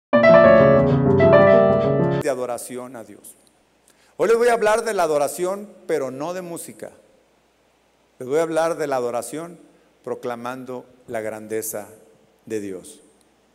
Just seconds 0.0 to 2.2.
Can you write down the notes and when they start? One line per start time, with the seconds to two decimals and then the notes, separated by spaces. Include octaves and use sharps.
0.13 A#2 D5
0.23 E5
0.29 F3 D5
0.44 D2 C#5
0.60 C#3
0.75 E2
0.91 C#3
1.06 G2
1.20 F3 E5
1.33 D5
1.38 G3
1.47 E5
1.53 A#3
1.69 C#2
1.84 C#3
1.99 F3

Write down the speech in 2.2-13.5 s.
de adoración a Dios. Hoy les voy a hablar de la adoración, pero no de música. Les voy a hablar de la adoración proclamando la grandeza de Dios.